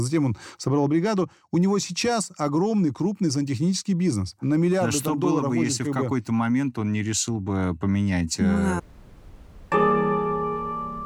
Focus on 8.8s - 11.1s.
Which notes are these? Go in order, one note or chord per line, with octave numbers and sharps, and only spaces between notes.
E3 G3 A#3 G#4 D5 A5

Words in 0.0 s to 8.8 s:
Затем он собрал бригаду. У него сейчас огромный, крупный сантехнический бизнес. На Да миллиарды что там было долларов бы, если в какой-то момент он не решил бы поменять э, Ну да.